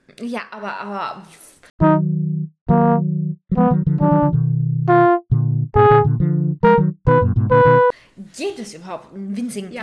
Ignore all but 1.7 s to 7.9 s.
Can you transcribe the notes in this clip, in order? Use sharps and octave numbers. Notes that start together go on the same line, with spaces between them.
D#3 F#3 D#4
D#3 F#3 A#3
F#3
F3 G#3 B3
D#3 F#3
D3 F3
D#3 F#3 D4
D#3 F#3
D3 F3
B2 D#3
F4
A#2 D3
G#2 B2 G#4
A#2 D3
A#2 D3
D3 F3
F3 G#3 A#4
D#3 F#3
B2 D#3 B4
F#2 A#2
G#2 B2
A#2 D3 B4
B2 D#3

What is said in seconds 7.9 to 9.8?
geht es überhaupt, einen winzigen Ja.